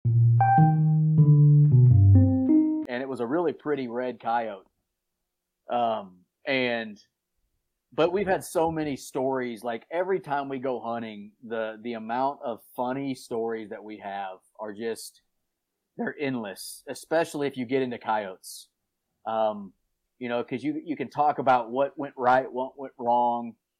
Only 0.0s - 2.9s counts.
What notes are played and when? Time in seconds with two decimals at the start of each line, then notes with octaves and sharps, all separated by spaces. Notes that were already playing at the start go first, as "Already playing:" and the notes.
0.05 A#2
0.41 G5
0.58 D#3
1.18 D3
1.72 B2
1.91 G2
2.15 C4
2.49 D#4